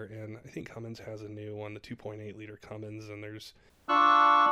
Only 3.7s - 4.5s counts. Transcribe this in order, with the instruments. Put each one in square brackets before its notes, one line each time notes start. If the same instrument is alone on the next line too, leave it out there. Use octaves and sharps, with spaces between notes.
[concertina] D4 F4 C#6 E6 F#6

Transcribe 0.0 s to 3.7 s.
And i think cummins has a new one the 2.8 liter cummins and there's